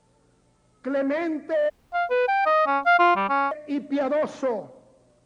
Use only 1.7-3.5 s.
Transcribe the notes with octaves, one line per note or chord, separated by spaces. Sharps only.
F5
B4
G5
D#5
C#4
F5
F4
G3
C#4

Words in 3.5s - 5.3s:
y piadoso,